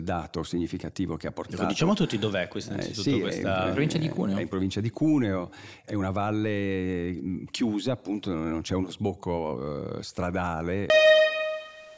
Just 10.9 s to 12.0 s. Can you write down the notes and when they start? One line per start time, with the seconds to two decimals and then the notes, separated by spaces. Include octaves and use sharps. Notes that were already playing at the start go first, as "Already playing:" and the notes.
Already playing: D#5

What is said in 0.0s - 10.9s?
dato significativo che ha portato. Diciamo a tutti dov'è questa, eh, sì, questa... È, provincia di Cuneo. È in provincia di Cuneo, è una valle chiusa, appunto non c'è uno sbocco eh, stradale